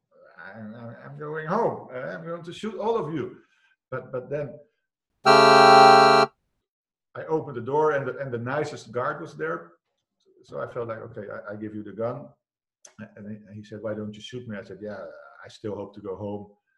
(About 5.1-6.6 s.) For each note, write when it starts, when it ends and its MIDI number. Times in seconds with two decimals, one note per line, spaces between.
5.26 6.23 49
5.26 6.23 57
5.26 6.23 67
5.26 6.23 79
5.26 6.23 88
5.26 6.23 89